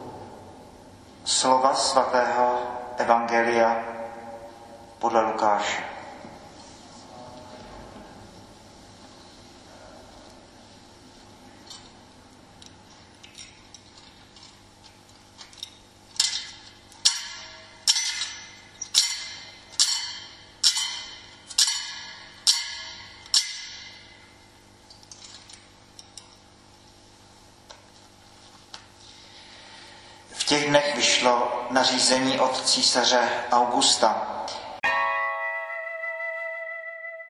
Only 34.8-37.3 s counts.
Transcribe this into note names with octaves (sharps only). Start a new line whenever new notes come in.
C#5 E5 G#5 A#5 B5 C#6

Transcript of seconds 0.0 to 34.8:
Slova svatého Evangelia podle Lukáše. Těch dnech vyšlo nařízení od císaře Augusta,